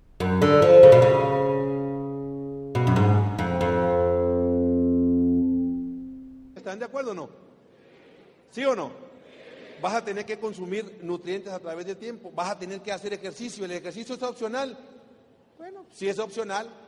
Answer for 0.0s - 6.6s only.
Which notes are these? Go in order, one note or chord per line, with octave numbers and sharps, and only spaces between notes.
F#2
D3
F3
C#3
B2
C#3
B2
F#2
G#2
F2
F2